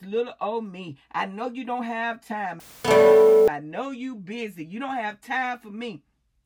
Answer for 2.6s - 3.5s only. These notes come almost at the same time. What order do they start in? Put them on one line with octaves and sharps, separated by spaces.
B3 A3 G3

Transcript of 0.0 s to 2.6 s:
little old me. I know you don't have time.